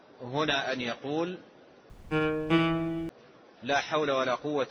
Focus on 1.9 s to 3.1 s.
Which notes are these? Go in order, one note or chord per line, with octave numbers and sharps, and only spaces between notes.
D#3
E3